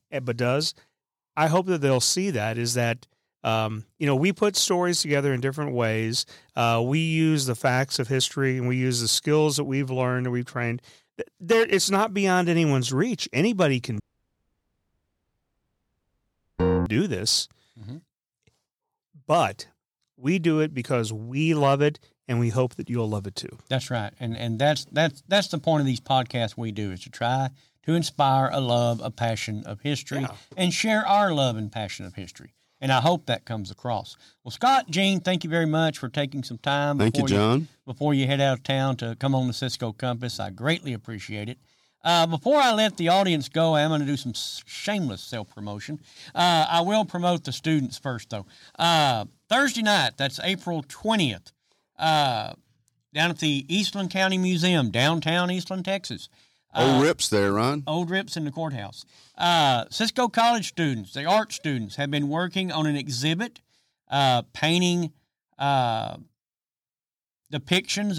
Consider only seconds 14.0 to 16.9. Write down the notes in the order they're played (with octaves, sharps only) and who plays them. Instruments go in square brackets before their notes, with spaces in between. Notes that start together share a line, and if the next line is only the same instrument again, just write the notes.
[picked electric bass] F2 [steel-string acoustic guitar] A#4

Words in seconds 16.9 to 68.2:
do this, Mhm. but we do it because we love it and we hope that you'll love it too. That's right, and and that's that's that's the point of these podcasts we do is to try to inspire a love, a passion of history, Yeah. and share our love and passion of history. And I hope that comes across. Well, Scott, Gene, thank you very much for taking some time. Thank you, before John. before you head out of town to come on the Cisco Compass, I greatly appreciate it. Uh, before I let the audience go, I'm going to do some shameless self promotion. Uh, I will promote the students first, though. Uh, Thursday night, that's April 20th, uh, down at the Eastland County Museum, downtown Eastland, Texas. Old rips there, Ron. Old Rips in the courthouse. Uh, Cisco College students, the art students, have been working on an exhibit uh, painting uh, depictions